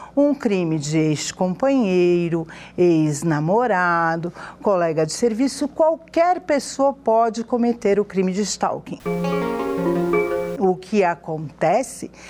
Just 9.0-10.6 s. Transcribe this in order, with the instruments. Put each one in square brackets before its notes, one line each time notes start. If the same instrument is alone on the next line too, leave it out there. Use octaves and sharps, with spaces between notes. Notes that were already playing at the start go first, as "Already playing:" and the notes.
[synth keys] F3 [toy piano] G#4
[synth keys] C#4
[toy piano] G#4
[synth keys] A#3
[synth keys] C#4 [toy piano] G4
[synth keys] F3
[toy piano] F4
[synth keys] F3
[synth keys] F3 [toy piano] G#4
[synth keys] F3 [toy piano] C5